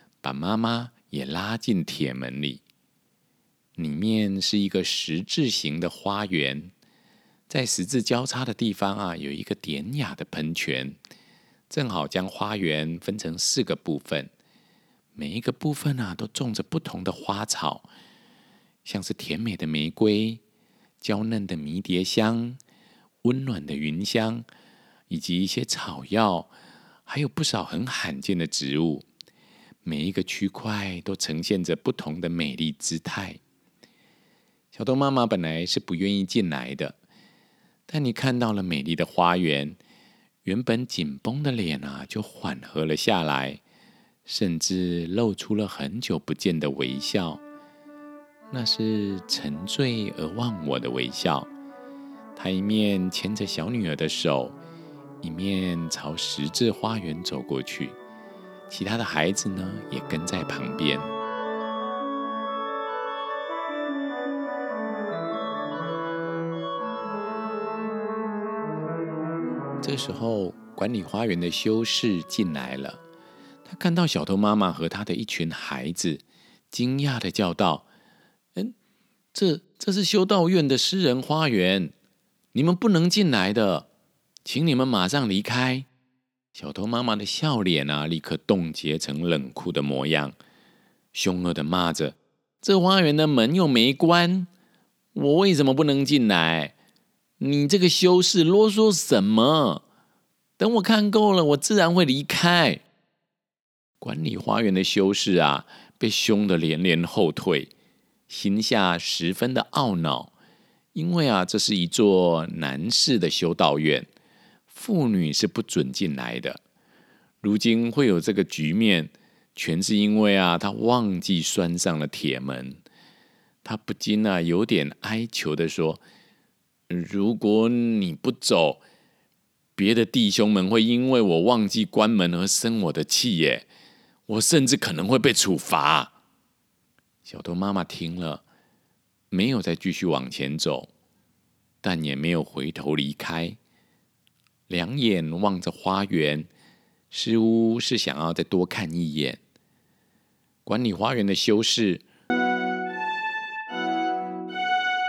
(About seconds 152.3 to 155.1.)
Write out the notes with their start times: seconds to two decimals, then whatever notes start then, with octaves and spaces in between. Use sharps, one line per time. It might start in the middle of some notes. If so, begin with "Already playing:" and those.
Already playing: F#3 B3 E4 F#5
152.90 A5
153.70 F#3 B3 E4 F#5
154.52 F#5